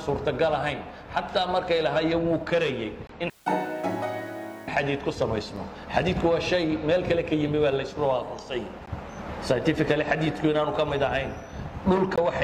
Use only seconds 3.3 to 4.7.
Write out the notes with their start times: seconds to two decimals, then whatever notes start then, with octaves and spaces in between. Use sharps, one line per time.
3.46 D#3 F#3 B3 D#4 F#5 A5
3.84 A2 F#3 C#4 E4 E5 G#5
4.02 D#5 F#5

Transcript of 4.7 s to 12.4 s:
xadiid ku samaysmo. Xadiidku waa shay meel kale ka yimi baa laysku waafaqsay scientifically xadiidku inaanu ka mid ahayn dhulka waxa